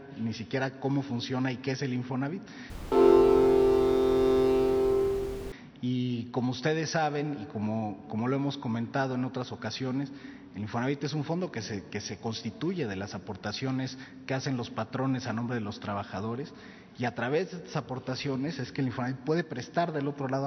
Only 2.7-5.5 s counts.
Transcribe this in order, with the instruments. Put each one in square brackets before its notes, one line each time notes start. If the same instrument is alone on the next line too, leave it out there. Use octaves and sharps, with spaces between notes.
[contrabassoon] C3 [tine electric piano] F4 A4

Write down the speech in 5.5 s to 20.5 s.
Y como ustedes saben y como, como lo hemos comentado en otras ocasiones, el Infonavit es un fondo que se, constituye de las aportaciones que hacen los patrones a nombre de los trabajadores y a través de estas aportaciones es que el Infonavit puede prestar del otro lado